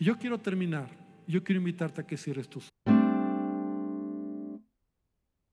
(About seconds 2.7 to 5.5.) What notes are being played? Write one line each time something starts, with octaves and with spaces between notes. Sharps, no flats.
G3 A3 C4 D4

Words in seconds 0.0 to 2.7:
yo quiero terminar, yo quiero invitarte a que cierres tus